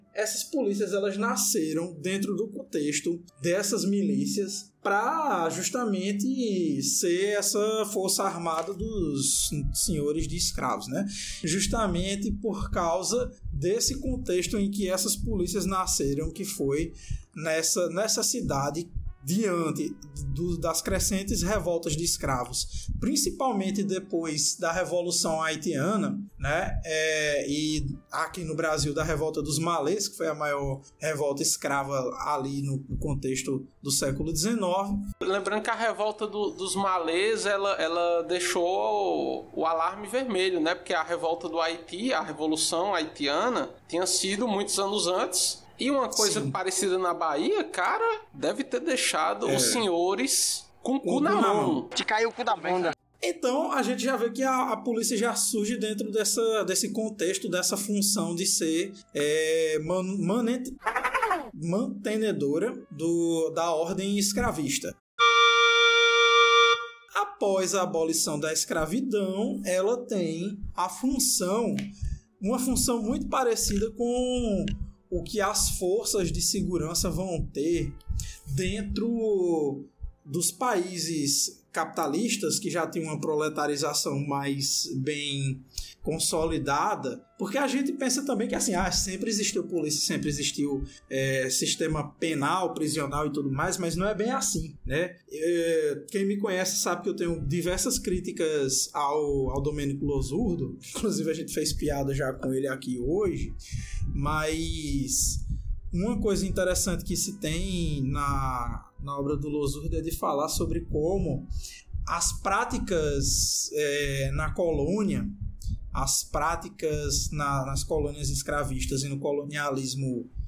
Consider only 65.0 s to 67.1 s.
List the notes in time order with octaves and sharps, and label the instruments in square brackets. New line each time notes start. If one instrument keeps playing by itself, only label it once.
[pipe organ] A#4 D6